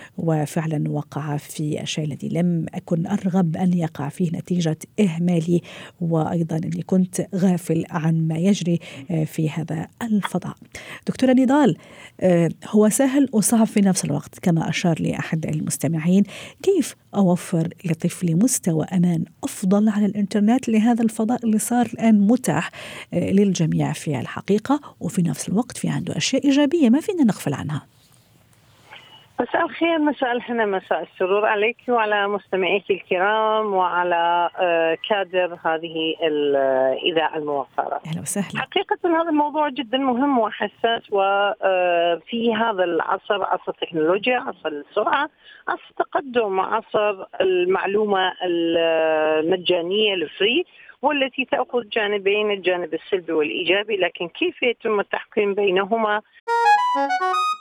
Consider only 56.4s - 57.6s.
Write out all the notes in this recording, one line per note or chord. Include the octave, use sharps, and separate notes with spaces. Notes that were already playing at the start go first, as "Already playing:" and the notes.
A#4
G#5
B5
C#4
F#5
F#4
D#6